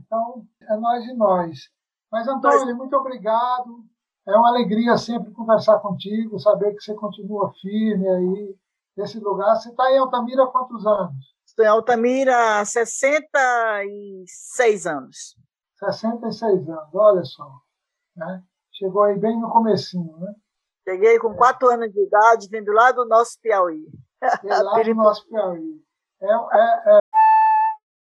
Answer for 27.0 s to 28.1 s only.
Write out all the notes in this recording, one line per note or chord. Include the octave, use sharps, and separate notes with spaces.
A5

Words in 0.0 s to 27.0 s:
Então, é nós e nós. Mas, Antônio, Mas... muito obrigado. É uma alegria sempre conversar contigo, saber que você continua firme aí nesse lugar. Você está em Altamira há quantos anos? Estou em Altamira há 66 anos. 66 anos, olha só. Né? Chegou aí bem no comecinho, né? Cheguei com é. quatro anos de idade, vindo lá do nosso Piauí. lá do nosso Piauí é, é,